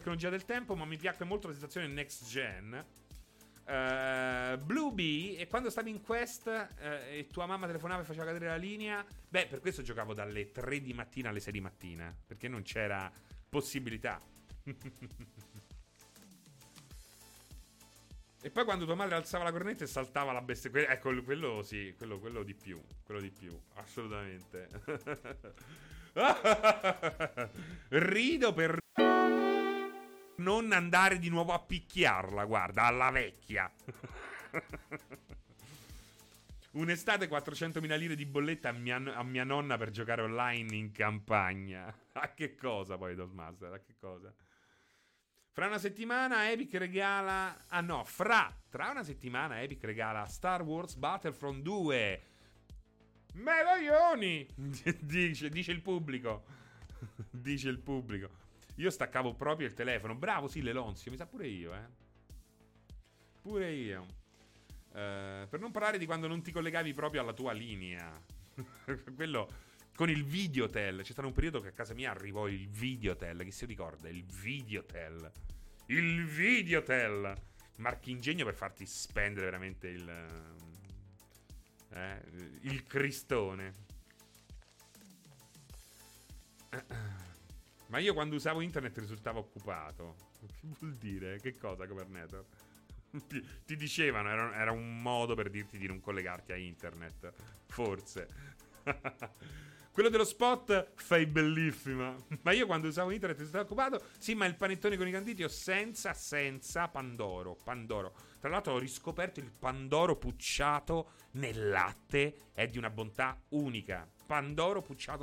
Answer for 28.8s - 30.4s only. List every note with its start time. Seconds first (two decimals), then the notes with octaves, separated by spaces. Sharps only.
28.98 B3 E4 F#4 A4 C#5
29.41 G4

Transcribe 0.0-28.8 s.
tecnologia del tempo, ma mi piacque molto la sensazione next gen. Uh, Blue Bee, e quando stavi in quest uh, e tua mamma telefonava e faceva cadere la linea, beh, per questo giocavo dalle 3 di mattina alle 6 di mattina, perché non c'era possibilità. E poi quando tua madre alzava la cornetta e saltava la bestia. Que- ecco, quello sì, quello, quello di più. Quello di più, assolutamente. Rido per